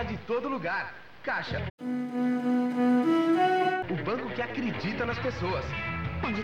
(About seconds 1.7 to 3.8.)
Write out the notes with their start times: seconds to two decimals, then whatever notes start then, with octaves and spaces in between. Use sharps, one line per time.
1.81 B3
2.13 B3
2.44 B3
2.76 B3
3.07 E4
3.38 F#4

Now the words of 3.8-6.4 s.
o banco que acredita nas pessoas. Onde